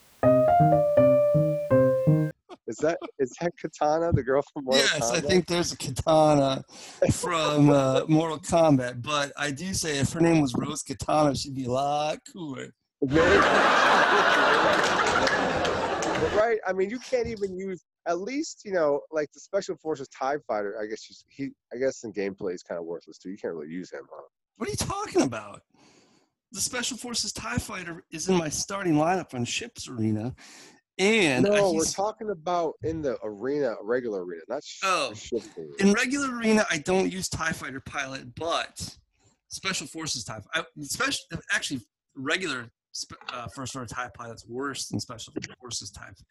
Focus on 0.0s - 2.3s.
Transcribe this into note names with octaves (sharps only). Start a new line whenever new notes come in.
C3 D#5
F5
D#3
D5
C3 D5
D#3
C3 C5
D#3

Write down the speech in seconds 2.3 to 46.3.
Is that is that Katana, the girl from Mortal Kombat? yes, Kombat? I think there's a katana from uh, Mortal Kombat, but I do say if her name was Rose Katana, she'd be a lot cooler. But right, I mean, you can't even use at least you know like the Special Forces Tie Fighter. I guess he, I guess in gameplay is kind of worthless too. You can't really use him, huh? What are you talking about? The Special Forces TIE Fighter is in my starting lineup on Ships Arena. And no, we're talking about in the arena, regular arena, not sh- Oh. arena. in regular arena, I don't use TIE Fighter pilot, but Special Forces TIE, I, special, actually, regular uh, First Order TIE pilot's worse than Special Forces TIE,